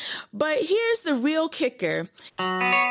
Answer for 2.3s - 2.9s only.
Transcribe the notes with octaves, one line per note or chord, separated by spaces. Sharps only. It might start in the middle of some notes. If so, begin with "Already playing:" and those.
F#3
B3
C#5